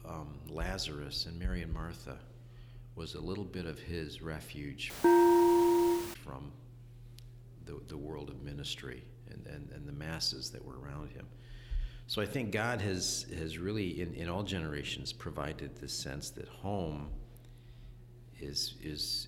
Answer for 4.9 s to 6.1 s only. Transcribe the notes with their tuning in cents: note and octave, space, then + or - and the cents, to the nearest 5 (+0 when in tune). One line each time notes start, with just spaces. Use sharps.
F4 -15 A#5 +0